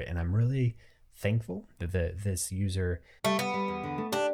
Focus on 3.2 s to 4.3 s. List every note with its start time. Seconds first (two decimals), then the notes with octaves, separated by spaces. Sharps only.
3.24 G3 A3
3.39 G3 B3
3.54 G3
3.68 E2
3.83 D3
3.98 A3
4.12 D4 G4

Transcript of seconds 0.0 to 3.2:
it. And I'm really thankful that the, this user